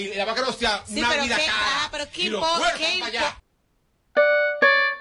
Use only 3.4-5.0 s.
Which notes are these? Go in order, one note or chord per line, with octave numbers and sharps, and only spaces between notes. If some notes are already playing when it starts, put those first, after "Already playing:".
D5 F#5
C#5 D5